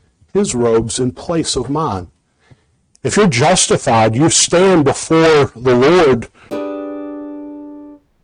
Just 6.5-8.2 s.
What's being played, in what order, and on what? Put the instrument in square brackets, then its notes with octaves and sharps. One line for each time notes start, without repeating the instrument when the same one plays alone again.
[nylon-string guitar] D4 G4 G#4 B4